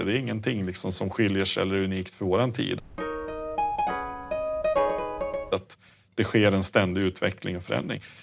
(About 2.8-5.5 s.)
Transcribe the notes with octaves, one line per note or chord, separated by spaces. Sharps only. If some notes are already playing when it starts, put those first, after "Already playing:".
D#4 A#4 C#5
D#5
G#5
G#5
C#4 G#4 B4 F#5
D#5
D#5
D#4 G#4 B4 C#5
C#5
B4
C#5
C#5